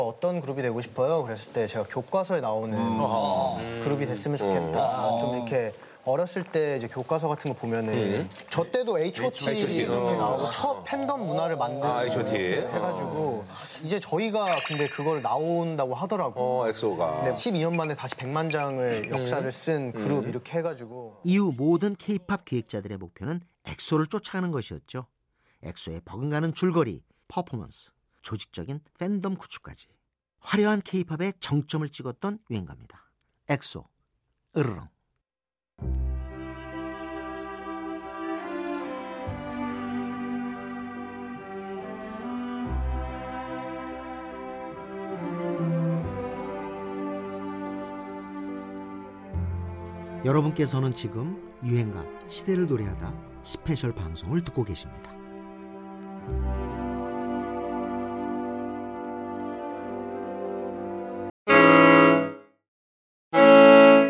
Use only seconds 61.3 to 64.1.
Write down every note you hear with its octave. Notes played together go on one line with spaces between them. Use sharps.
G#2 E3 G#3 C#4
E3 A3 C#4